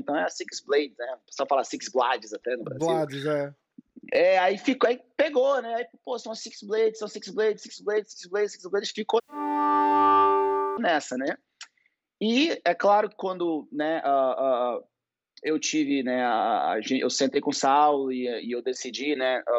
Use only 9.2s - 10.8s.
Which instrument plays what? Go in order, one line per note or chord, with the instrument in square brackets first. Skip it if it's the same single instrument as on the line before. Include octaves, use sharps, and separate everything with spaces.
[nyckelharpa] D4 G4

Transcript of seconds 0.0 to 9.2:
Então é a Six Blades, né? O pessoal fala Six Blades até no Brasil. Blades, é. É, aí ficou, aí pegou, né? Aí, pô, são Six Blades, são Six Blades, Six Blades, Six Blades, Six Blades, ficou